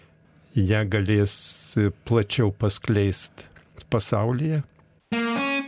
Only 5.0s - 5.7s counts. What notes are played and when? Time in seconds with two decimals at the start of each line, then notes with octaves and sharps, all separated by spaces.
5.13 A#3
5.36 C#4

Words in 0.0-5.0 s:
ją galės plačiau paskleisti pasaulyje.